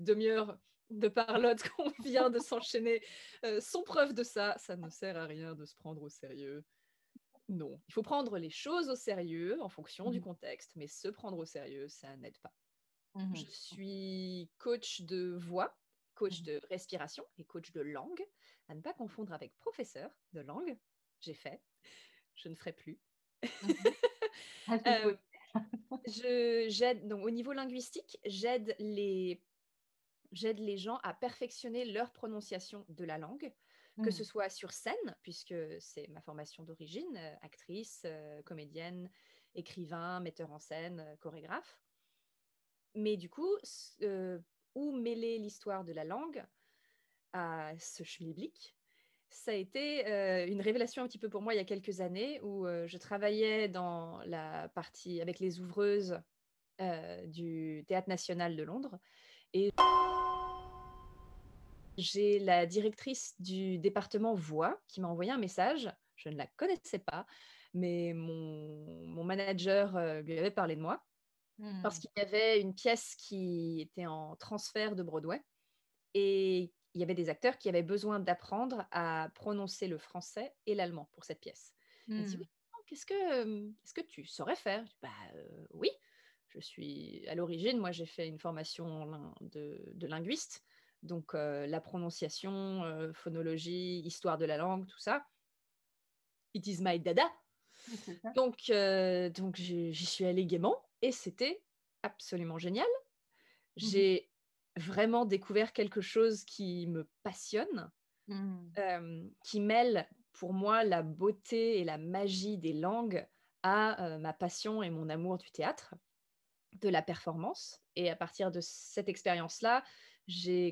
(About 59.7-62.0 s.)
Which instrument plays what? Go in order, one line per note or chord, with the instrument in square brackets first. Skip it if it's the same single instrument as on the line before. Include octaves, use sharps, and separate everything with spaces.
[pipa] F#4 C6